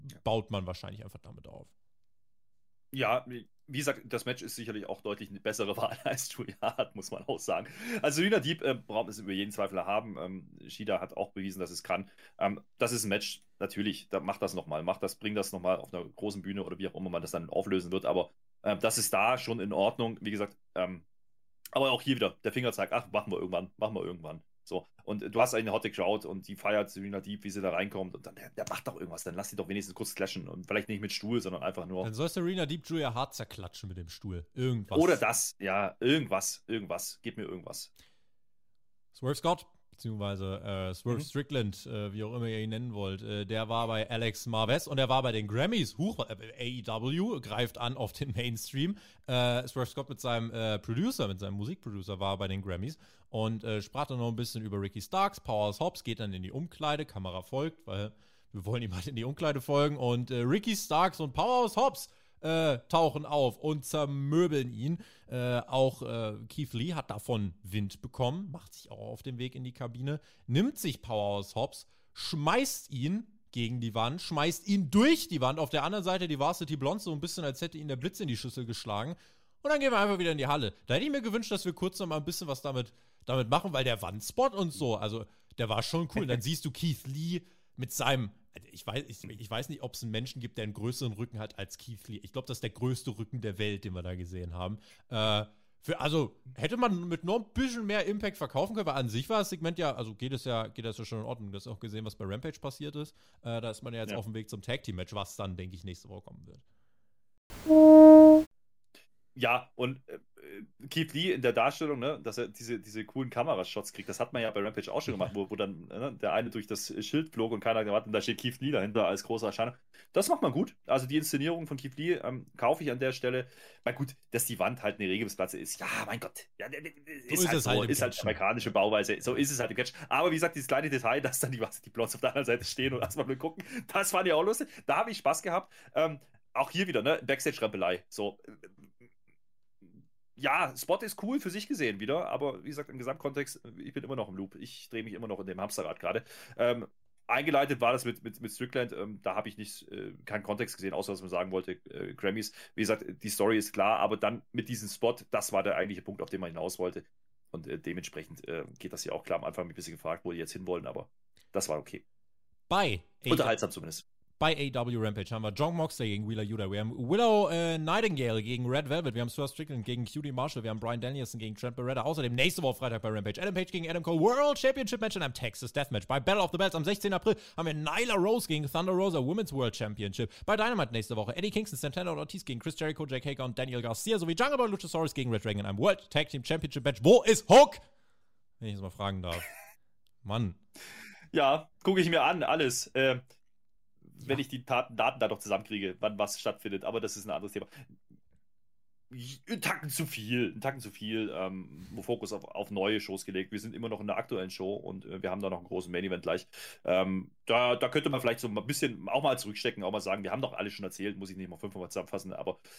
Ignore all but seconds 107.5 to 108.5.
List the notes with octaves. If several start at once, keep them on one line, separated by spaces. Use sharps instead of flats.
D#4